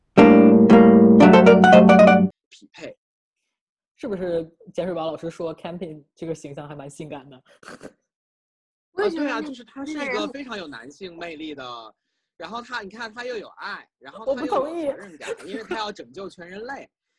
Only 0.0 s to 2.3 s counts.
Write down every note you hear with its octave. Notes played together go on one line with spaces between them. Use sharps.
A2 G3 A#3 D4
A2 G3 A#3
G2 F#3 A3 D4
A4 C5
A#4 D5
F#5
G2 F#3 A3 C5 D#5
D5 F#5
D#5
D5 F#5